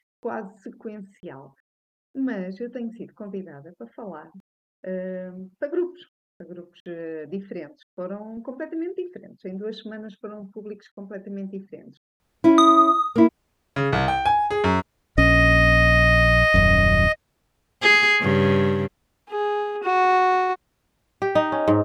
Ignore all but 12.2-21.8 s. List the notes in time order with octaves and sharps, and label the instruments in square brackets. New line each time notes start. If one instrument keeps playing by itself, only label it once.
[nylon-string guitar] C#4 E4
[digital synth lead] D#6
[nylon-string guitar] A#3 E4
[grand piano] C#3
C2
G5
G#5
G#4
F#2
[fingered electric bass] A#1 C#4 [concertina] D#5
[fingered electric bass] D#1 F#2
[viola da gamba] G#4
G2 C#3
[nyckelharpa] G#4
F#4
[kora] G4
D#4
C#4
G#2